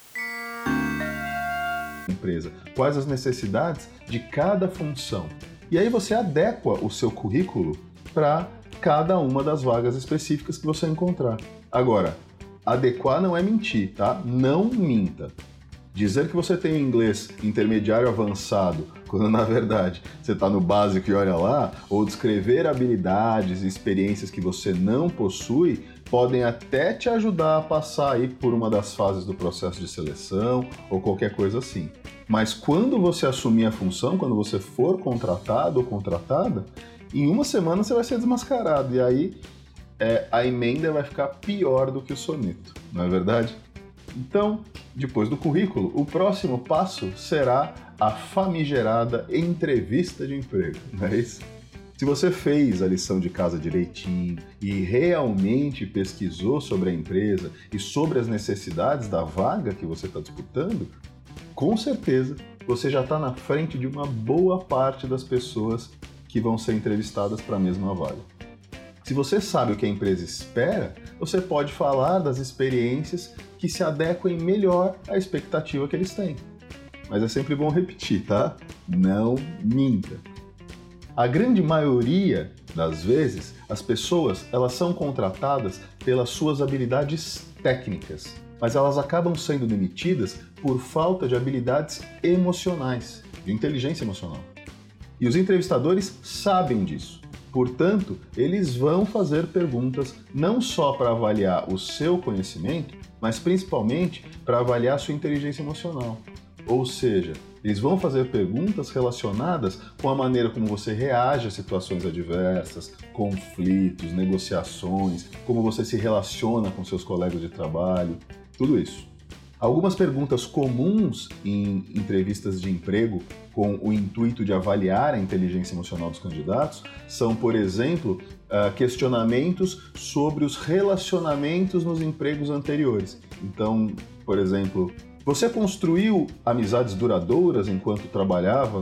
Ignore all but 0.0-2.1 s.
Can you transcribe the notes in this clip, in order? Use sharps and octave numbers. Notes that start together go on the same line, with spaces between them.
A#3 B6 C#7
D2 C4 C#6 G6
D#5 F5